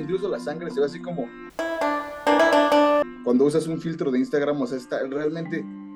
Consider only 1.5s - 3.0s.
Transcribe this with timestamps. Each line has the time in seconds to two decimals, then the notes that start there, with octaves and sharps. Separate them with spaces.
1.59 E4
1.81 D4
2.27 E3 A#3 D4
2.39 E4
2.53 D4
2.72 D4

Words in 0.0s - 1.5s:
Incluso la sangre se ve así como